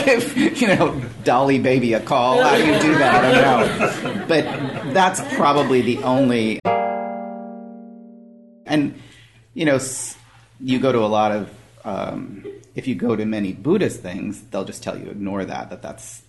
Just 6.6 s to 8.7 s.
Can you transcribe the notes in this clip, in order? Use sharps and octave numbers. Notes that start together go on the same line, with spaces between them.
G3 A#3 G#4